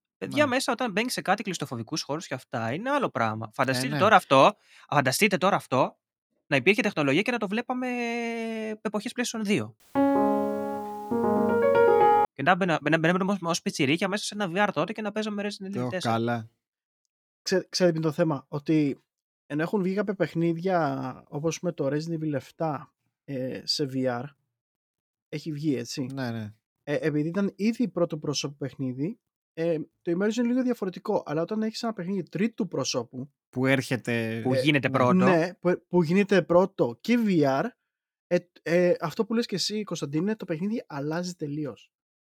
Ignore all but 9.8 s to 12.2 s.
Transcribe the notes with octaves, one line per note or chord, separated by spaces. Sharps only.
C#4
G#3
A#3
G#3
A#3
A#4
C#5
A#4
G#4
G#4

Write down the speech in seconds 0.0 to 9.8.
Παιδιά Ναι. μέσα όταν μπαίνει σε κάτι κλειστοφοβικούς χώρους και αυτά είναι άλλο πράγμα. Φανταστείτε ναι. τώρα αυτό. Φανταστείτε τώρα αυτό να υπήρχε τεχνολογία και να το βλέπαμε εποχές PlayStation 2.